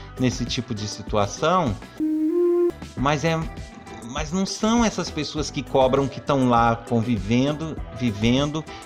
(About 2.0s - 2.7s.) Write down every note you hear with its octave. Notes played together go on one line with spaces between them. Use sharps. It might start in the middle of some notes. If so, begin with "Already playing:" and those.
Already playing: D#4
F4